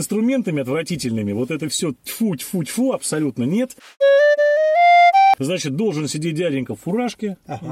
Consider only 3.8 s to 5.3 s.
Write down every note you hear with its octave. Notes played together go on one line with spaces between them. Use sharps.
C#5
D5
D5
D#5
F5
G5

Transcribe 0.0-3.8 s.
инструментами отвратительными, вот это все тьфу, тьфу, тьфу, абсолютно нет.